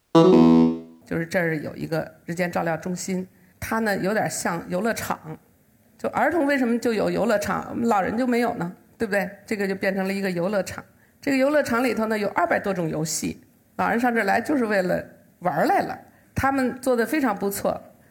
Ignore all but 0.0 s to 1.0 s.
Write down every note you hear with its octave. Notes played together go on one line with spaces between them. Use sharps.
E3
F#3
E2